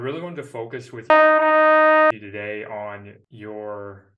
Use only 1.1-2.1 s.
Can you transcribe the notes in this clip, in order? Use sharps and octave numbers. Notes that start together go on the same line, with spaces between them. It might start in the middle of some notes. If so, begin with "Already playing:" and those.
Already playing: D#4
D#4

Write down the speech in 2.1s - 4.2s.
you today on your